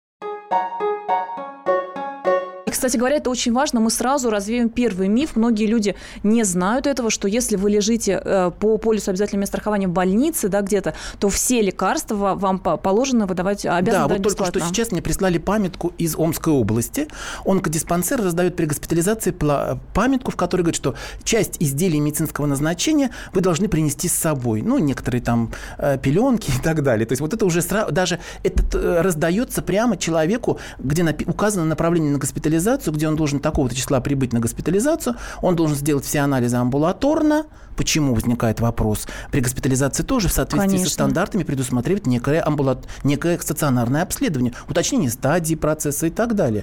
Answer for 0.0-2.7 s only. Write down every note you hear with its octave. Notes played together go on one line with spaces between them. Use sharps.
G#4
C#5 F#5 A#5
G#4
C#5 F#5 A#5
C#4
F#4 C#5
C#4
F#4 C#5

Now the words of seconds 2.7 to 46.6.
И, кстати говоря, это очень важно. Мы сразу развеем первый миф. Многие люди не знают этого, что если вы лежите э, по полису обязательного страхования в больнице, да, где-то, то все лекарства ва- вам по- положено выдавать, обязаны Да, вот только что бесплатно. сейчас мне прислали памятку из Омской области. Онкодиспансер раздает при госпитализации памятку, в которой говорит, что часть изделий медицинского назначения вы должны принести с собой. Ну, некоторые там э, пеленки и так далее. То есть вот это уже сразу, даже это э, раздается прямо человеку, где указано направление на госпитализацию, где он должен такого-то числа прибыть на госпитализацию, он должен сделать все анализы амбулаторно. Почему возникает вопрос? При госпитализации тоже в соответствии Конечно. со стандартами предусматривает некое, амбулат... некое стационарное обследование, уточнение стадии процесса и так далее.